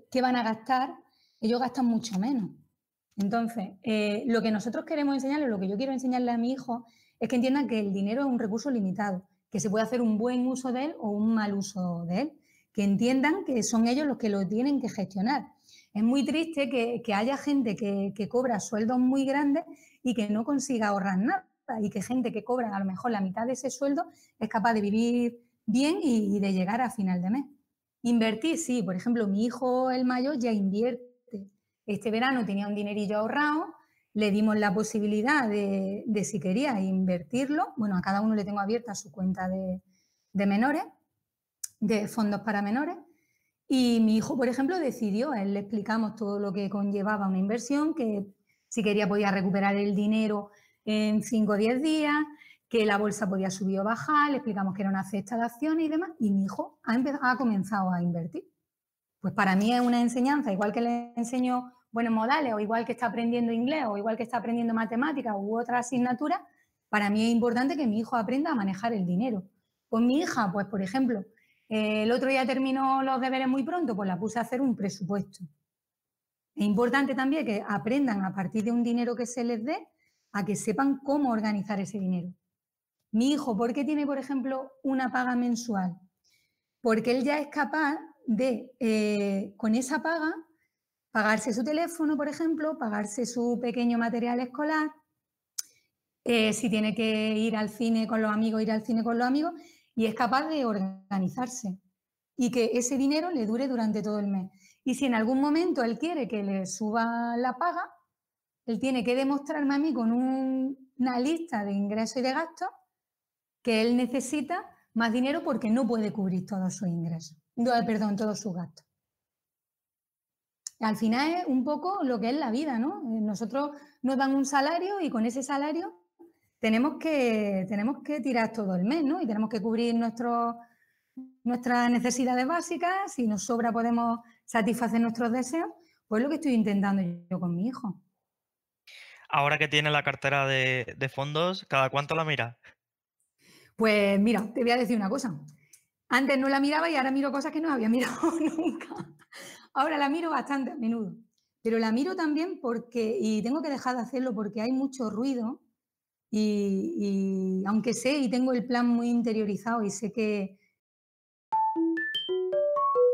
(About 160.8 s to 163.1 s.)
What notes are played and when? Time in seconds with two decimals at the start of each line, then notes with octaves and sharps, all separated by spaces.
161.52 A5
161.76 E4
161.97 A6
162.15 G7
162.29 F#4
162.53 D5
162.76 C#6
162.95 B4